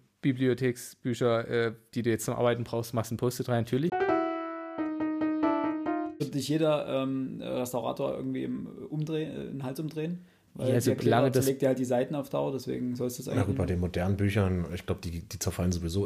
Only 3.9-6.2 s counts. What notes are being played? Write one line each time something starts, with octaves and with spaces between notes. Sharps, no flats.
F#4
G4
E4 F#4
D#4
D#4
D#4
D4 E4
D#4
D#4 F4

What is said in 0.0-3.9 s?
Bibliotheksbücher, äh, die du jetzt zum Arbeiten brauchst, machst ein Post-it rein, natürlich.